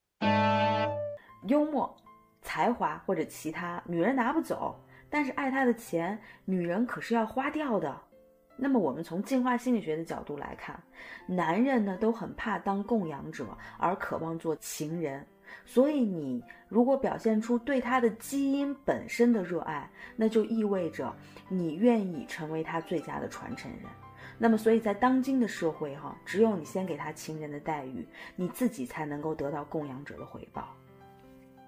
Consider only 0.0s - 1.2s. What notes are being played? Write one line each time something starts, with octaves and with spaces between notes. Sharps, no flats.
G#2 A3 D5 A5